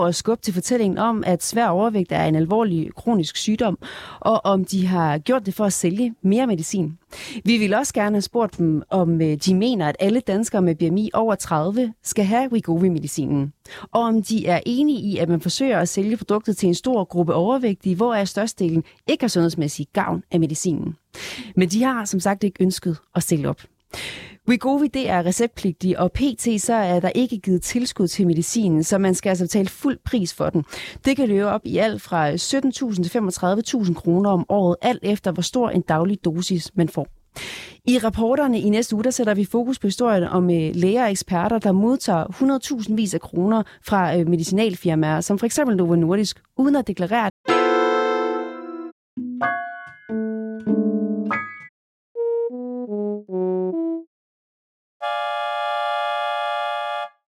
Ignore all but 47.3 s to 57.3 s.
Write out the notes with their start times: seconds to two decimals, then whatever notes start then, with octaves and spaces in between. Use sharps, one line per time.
47.48 B3 E4 F4 A4 C5 E6
49.17 B3
49.41 F5 C#6 F#6 G#6 C7
50.09 A3
50.66 G#3 A3 D4
51.31 D#6 G#6 B6 C#7
52.17 A#4
52.50 B3
52.88 G#3
53.30 F#3
53.72 E4
55.02 D5 F5 G#5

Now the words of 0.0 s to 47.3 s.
at skubbe til fortællingen om, at svær overvægt er en alvorlig kronisk sygdom, og om de har gjort det for at sælge mere medicin. Vi ville også gerne have spurgt dem, om øh, de mener, at alle danskere med BMI over 30 skal have Wegovy-medicinen. Og om de er enige i, at man forsøger at sælge produktet til en stor gruppe overvægtige, hvor er størstedelen ikke har sundhedsmæssig gavn af medicinen. Men de har som sagt ikke ønsket at stille op. Wegovy det er receptpligtig, og pt. så er der ikke givet tilskud til medicinen, så man skal altså betale fuld pris for den. Det kan løbe op i alt fra 17.000 til 35.000 kroner om året, alt efter hvor stor en daglig dosis man får. I rapporterne i næste uge, der sætter vi fokus på historien om øh, læger og eksperter, der modtager 100.000 vis af kroner fra øh, medicinalfirmaer, som for eksempel Novo Nordisk, uden at deklarere